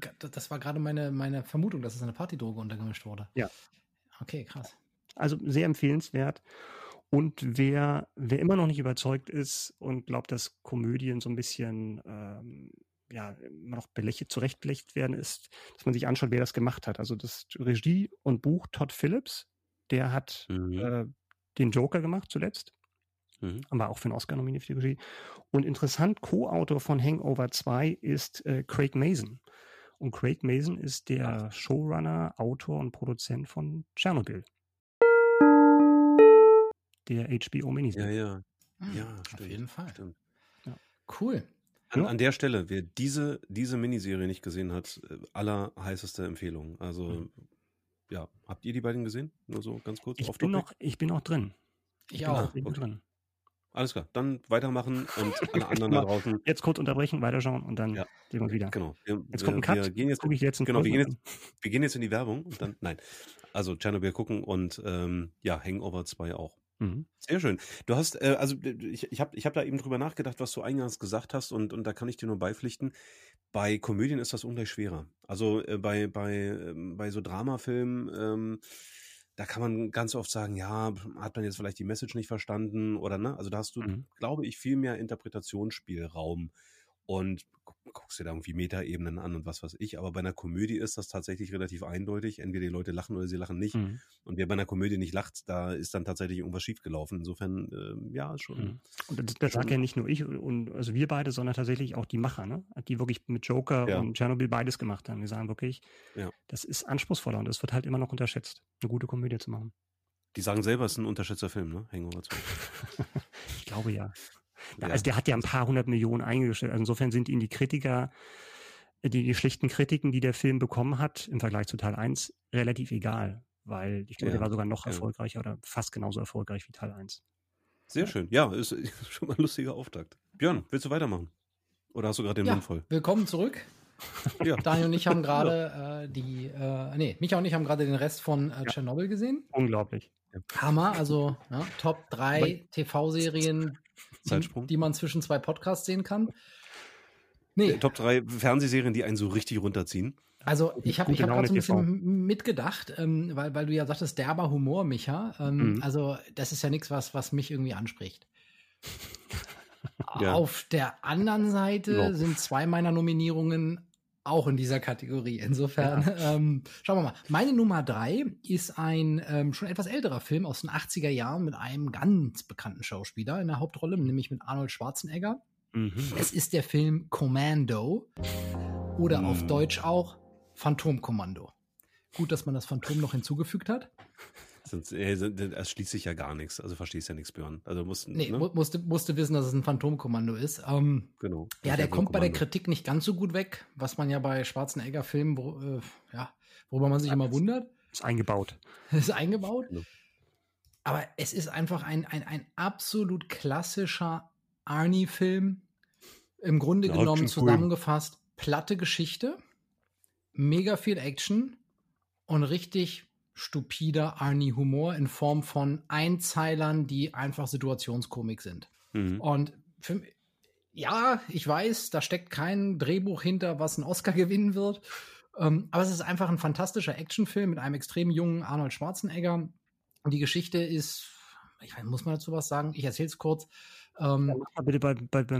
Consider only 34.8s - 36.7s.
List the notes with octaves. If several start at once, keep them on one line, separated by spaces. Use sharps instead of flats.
A#4
D4
D4
A4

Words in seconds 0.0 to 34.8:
das war gerade meine, meine Vermutung, dass es eine Partydroge untergemischt wurde. Ja. Okay, krass. Also sehr empfehlenswert. Und wer, wer immer noch nicht überzeugt ist und glaubt, dass Komödien so ein bisschen ähm, ja immer noch belächelt, zurechtbelächelt werden, ist, dass man sich anschaut, wer das gemacht hat. Also das Regie und Buch Todd Phillips, der hat mhm. äh, den Joker gemacht zuletzt. Mhm. Aber auch für einen Oscar nominiert für die Regie. Und interessant, Co-Autor von Hangover 2 ist äh, Craig Mason. Und Craig Mason ist der Showrunner, Autor und Produzent von Chernobyl,